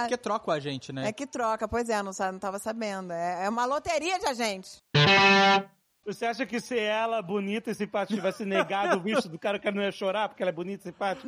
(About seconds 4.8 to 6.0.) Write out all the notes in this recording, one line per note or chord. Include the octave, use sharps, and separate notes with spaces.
D3
G3
G3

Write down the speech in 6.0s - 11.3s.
Você acha que se ela, bonita e simpática, tivesse negado o visto do cara, o cara não ia chorar porque ela é bonita e simpática?